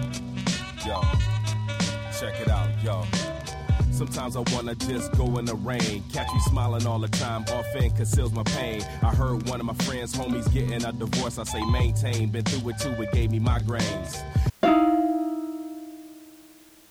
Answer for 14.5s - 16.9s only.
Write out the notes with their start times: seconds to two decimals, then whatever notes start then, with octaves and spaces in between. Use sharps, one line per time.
14.63 D#4 E4 F5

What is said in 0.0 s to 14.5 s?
Yo, check it out, yo. Sometimes I wanna just go in the rain. Catch me smiling all the time, often conceals my pain. I heard one of my friends, homies, getting a divorce. I say maintain, been through it too, it gave me migraines.